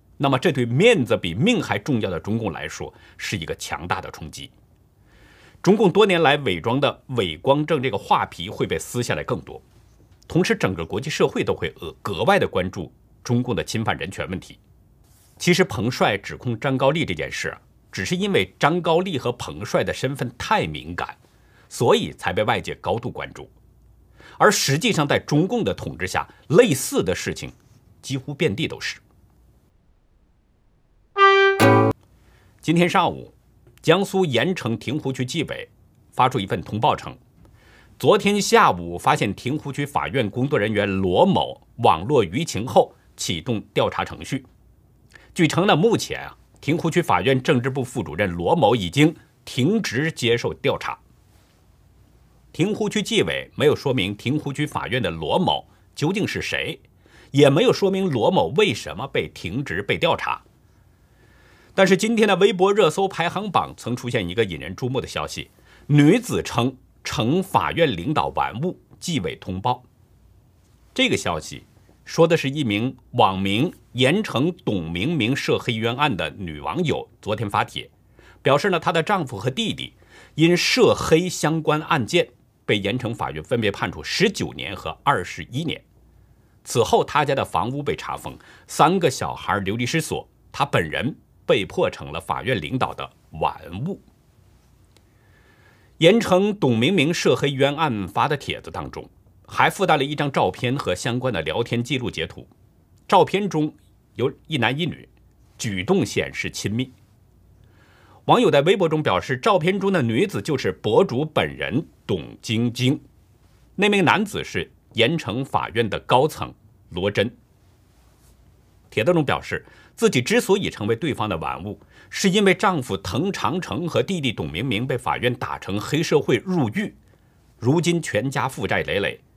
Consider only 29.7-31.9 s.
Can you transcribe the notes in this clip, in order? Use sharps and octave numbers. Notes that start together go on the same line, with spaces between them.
G4
A2 B3 C#4 G4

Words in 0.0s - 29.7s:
那么，这对面子比命还重要的中共来说，是一个强大的冲击。中共多年来伪装的伪光正这个画皮会被撕下来更多，同时整个国际社会都会额格外的关注中共的侵犯人权问题。其实彭帅指控张高丽这件事，只是因为张高丽和彭帅的身份太敏感，所以才被外界高度关注。而实际上，在中共的统治下，类似的事情几乎遍地都是。